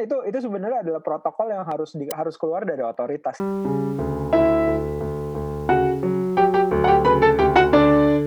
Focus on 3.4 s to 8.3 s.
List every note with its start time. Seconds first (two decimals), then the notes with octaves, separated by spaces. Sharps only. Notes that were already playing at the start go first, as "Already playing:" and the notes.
Already playing: G3
3.65 C#3
3.98 D2
4.33 D2 E4 E5
4.67 D2
5.00 D2
5.35 D2
5.69 C#3 F#4 F#5
6.03 F#3
6.37 F#3 G4 G5
6.54 G4 G5
6.71 D2
6.84 F#5
6.88 G4 G5
7.05 C#3 B4 B5
7.22 A4 A5
7.39 D2 G4 G5
7.56 F#4 F#5
7.73 D3 D4 D5